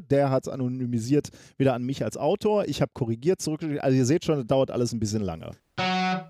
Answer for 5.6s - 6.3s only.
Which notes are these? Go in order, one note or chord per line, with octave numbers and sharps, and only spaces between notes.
F#3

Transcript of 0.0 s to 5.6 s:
Der hat es anonymisiert wieder an mich als Autor. Ich habe korrigiert, zurückgeschickt. Also ihr seht schon, das dauert alles ein bisschen lange.